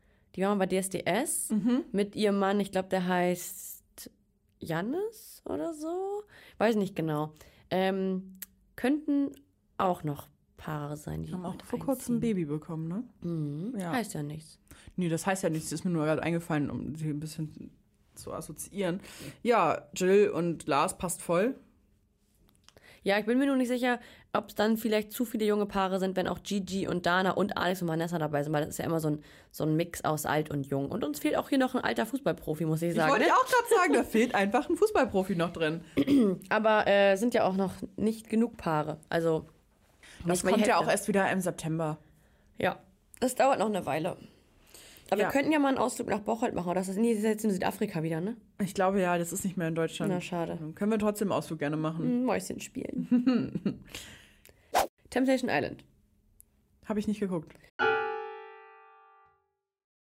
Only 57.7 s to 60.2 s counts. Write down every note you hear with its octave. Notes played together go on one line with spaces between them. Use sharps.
G4 A4 G#5 F6 F#6